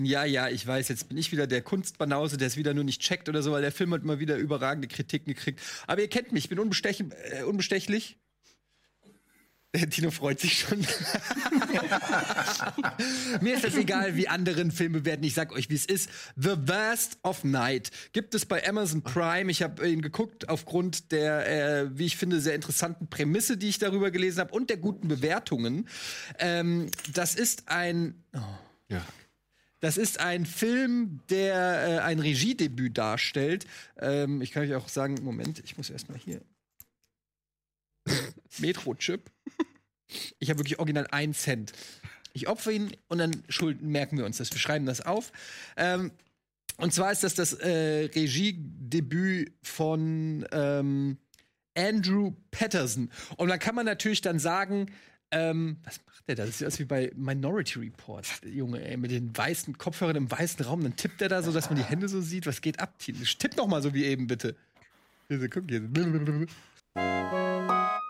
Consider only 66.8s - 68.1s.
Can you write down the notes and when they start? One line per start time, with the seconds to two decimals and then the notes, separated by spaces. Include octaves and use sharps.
66.96 F#2 G#3 E5 F5 G#5
67.32 F#3 C#5
67.69 F#5 D#6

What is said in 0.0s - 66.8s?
Ja, ja, ich weiß, jetzt bin ich wieder der Kunstbanause, der es wieder nur nicht checkt oder so, weil der Film hat immer wieder überragende Kritiken gekriegt. Aber ihr kennt mich, ich bin unbestech äh, unbestechlich. Der Tino freut sich schon. Mir ist das egal, wie anderen Filme werden. Ich sag euch, wie es ist. The Worst of Night gibt es bei Amazon Prime. Ich habe ihn geguckt aufgrund der, äh, wie ich finde, sehr interessanten Prämisse, die ich darüber gelesen habe und der guten Bewertungen. Ähm, das ist ein ja. das ist ein Film, der äh, ein Regiedebüt darstellt. Ähm, ich kann euch auch sagen, Moment, ich muss erstmal hier. Metro-Chip. Ich habe wirklich original einen Cent. Ich opfer ihn und dann schulden, merken wir uns das. Wir schreiben das auf. Ähm, und zwar ist das das äh, Regiedebüt von ähm, Andrew Patterson. Und dann kann man natürlich dann sagen, ähm, was macht der da? Das sieht aus wie bei Minority Report, Junge, ey, mit den weißen Kopfhörern im weißen Raum. Dann tippt er da so, dass man die Hände so sieht. Was geht ab? Tipp noch mal so wie eben, bitte. Hier.